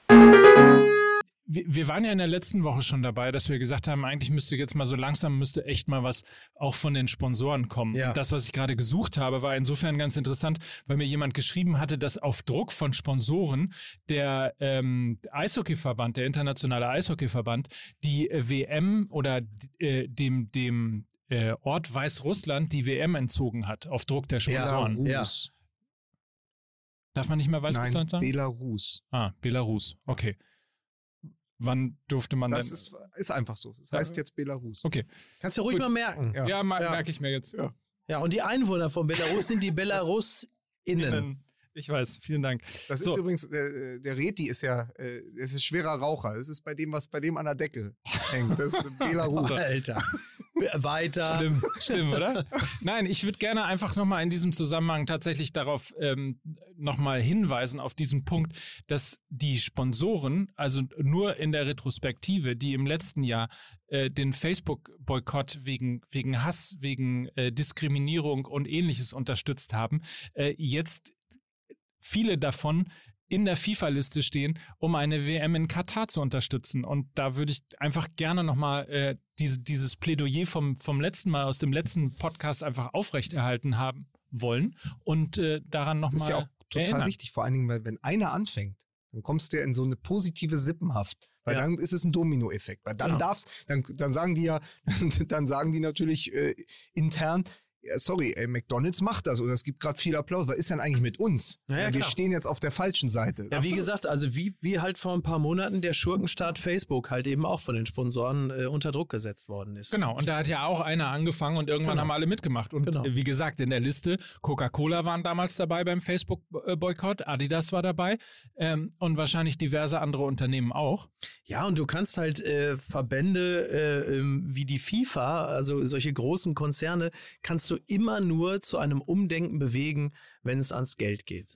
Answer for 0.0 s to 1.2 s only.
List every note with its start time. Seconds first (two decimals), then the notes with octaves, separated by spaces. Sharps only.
0.09 A#2 A#3 G#4
0.21 G#4
0.33 G4 A#4
0.44 G#4 B4
0.56 C#3 G#3 B3 G#4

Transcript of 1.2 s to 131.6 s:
wir waren ja in der letzten Woche schon dabei, dass wir gesagt haben, eigentlich müsste jetzt mal so langsam müsste echt mal was auch von den Sponsoren kommen. Ja. Und das, was ich gerade gesucht habe, war insofern ganz interessant, weil mir jemand geschrieben hatte, dass auf Druck von Sponsoren der ähm, Eishockeyverband, der internationale Eishockeyverband, die äh, WM oder äh, dem dem äh, Ort Weißrussland die WM entzogen hat auf Druck der Sponsoren. Belarus. Darf man nicht mehr Nein, Weißrussland sagen? Belarus. ah, Belarus. Okay. Wann durfte man Das denn? ist, ist einfach so. Das heißt jetzt Belarus. okay. kannst du ruhig Gut. mal merken. Ja. Ja, Ja. merke ich mir jetzt. Ja. Ja, und die Einwohner von Belarus sind die BelarusInnen. Ich weiß, vielen Dank. Das So. ist übrigens, äh, der Reti ist ja, äh, es ist schwerer Raucher. Das ist bei dem, was bei dem an der Decke hängt. Das ist Belarus. Alter. Weiter. Schlimm, schlimm, oder? Nein, ich würde gerne einfach nochmal in diesem Zusammenhang tatsächlich darauf ähm, nochmal hinweisen, auf diesen Punkt, dass die Sponsoren, also nur in der Retrospektive, die im letzten Jahr äh, den Facebook-Boykott wegen, wegen Hass, wegen äh, Diskriminierung und ähnliches unterstützt haben, äh, jetzt viele davon in der FIFA-Liste stehen, um eine WM in Katar zu unterstützen. Und da würde ich einfach gerne nochmal äh, diese, dieses Plädoyer vom, vom letzten Mal aus dem letzten Podcast einfach aufrechterhalten haben wollen und äh, daran Das ist ja auch nochmal total erinnern. wichtig, vor allen Dingen, weil wenn einer anfängt, dann kommst du ja in so eine positive Sippenhaft. Weil Ja. dann ist es ein Dominoeffekt. Weil dann Genau. darfst, dann, dann sagen die ja, dann sagen die natürlich äh, intern, ja, sorry, ey, McDonalds macht das und es gibt gerade viel Applaus. Was ist denn eigentlich mit uns? Ja, ja, wir klar. stehen jetzt auf der falschen Seite. Ja, wie gesagt, also wie, wie halt vor ein paar Monaten der Schurkenstaat Facebook halt eben auch von den Sponsoren äh, unter Druck gesetzt worden ist. Genau, und da hat ja auch einer angefangen und irgendwann Genau. haben alle mitgemacht. Und Genau. äh, wie gesagt, in der Liste, Coca-Cola waren damals dabei beim Facebook-Boykott, Adidas war dabei ähm, und wahrscheinlich diverse andere Unternehmen auch. Ja, und du kannst halt äh, Verbände äh, ähm, wie die FIFA, also solche großen Konzerne, kannst du immer nur zu einem Umdenken bewegen, wenn es ans Geld geht.